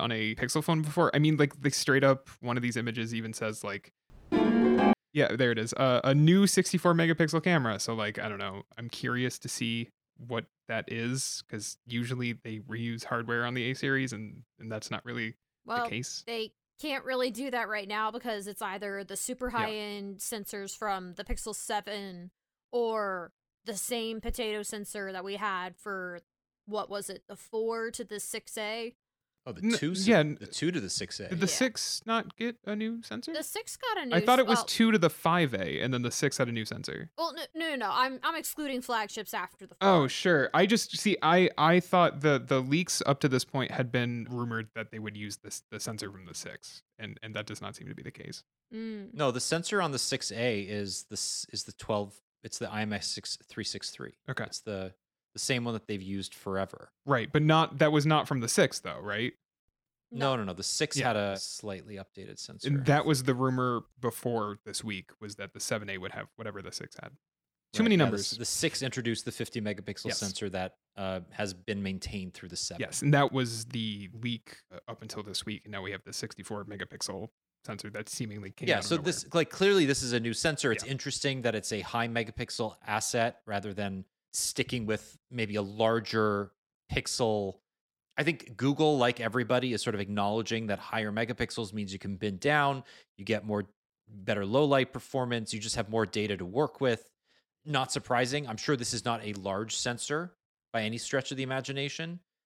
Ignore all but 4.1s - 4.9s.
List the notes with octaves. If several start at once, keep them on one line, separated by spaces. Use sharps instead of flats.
A3 A#3 E4 F4
A#3
F#4 C5
G#3 A#3 C#4 F4 C5 G5